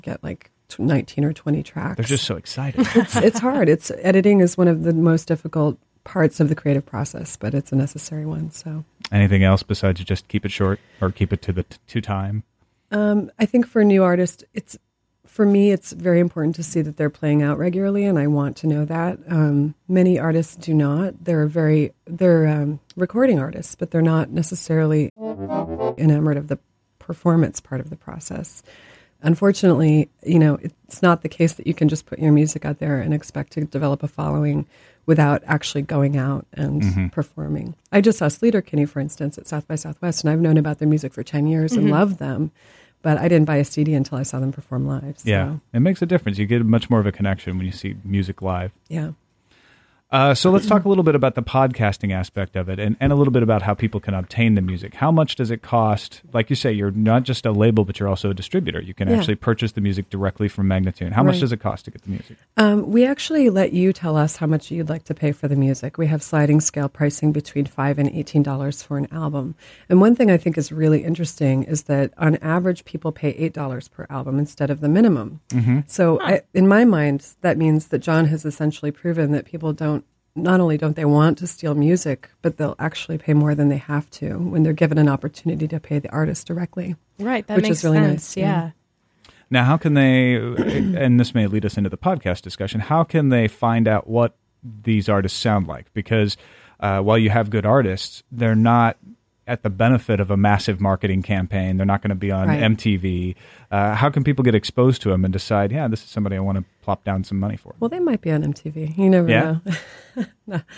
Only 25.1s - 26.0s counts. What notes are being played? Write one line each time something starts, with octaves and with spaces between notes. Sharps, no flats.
D#3 A3
G2
E3 G3 C4 D#4
E2
B2 A3 C4